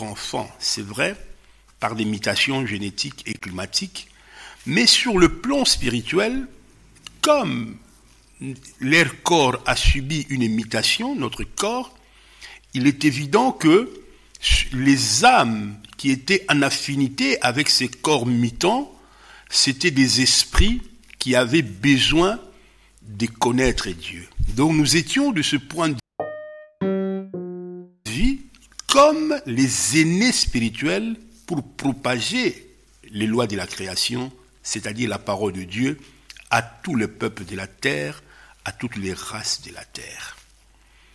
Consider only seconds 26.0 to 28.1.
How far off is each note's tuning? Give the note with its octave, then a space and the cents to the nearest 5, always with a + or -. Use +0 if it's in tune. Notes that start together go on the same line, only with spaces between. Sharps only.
D#5 -35
G3 -35
F3 +40